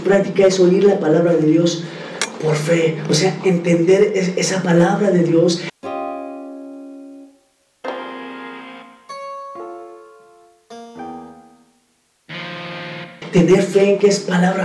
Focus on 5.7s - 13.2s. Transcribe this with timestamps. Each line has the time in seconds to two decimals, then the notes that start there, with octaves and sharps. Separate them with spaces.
5.83 C#4 F4 G4 D#5
7.85 F3 G3 A#3 C4 G#4 A#4 C5
9.09 C#5 C#6
9.55 F4 A4
10.71 A#3
10.95 E2 G#4 G5
12.29 D#2 F3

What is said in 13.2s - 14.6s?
tener fe en que es palabra